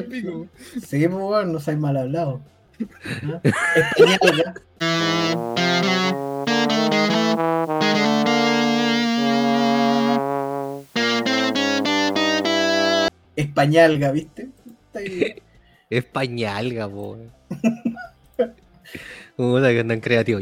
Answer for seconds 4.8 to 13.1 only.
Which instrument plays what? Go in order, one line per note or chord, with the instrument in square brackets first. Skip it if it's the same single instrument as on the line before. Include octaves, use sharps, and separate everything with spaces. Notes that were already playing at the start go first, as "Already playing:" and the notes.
Already playing: [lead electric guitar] E3
[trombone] G#2
A#2
[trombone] C3 [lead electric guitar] F3
[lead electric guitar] G3
F#3
[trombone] C#3
[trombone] D3 [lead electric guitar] A#3
[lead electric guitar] A3
[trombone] D#3
[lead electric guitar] G#3
[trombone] E3 [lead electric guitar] G#3
[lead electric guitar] A3
[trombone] E3
D#3
[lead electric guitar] G#3
[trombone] D3 [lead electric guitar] G#3
[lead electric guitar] A3
A#3
[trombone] C#3
[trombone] A#2 [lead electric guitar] A#3
[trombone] A2 [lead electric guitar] C4
[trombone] G#2 [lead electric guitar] C#4
[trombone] G2 [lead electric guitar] D4
[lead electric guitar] D#4
E4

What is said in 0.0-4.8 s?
pico. Sí, pues bueno, no soy mal hablado. ¿Ah? Españalga.